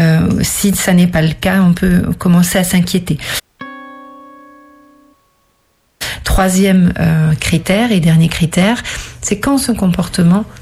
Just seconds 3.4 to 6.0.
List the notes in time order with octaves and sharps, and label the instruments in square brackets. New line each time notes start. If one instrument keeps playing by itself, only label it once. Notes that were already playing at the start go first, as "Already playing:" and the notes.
[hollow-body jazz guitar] C4 D4 [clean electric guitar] C#5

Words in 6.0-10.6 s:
Troisième critère et dernier critère, c'est quand ce comportement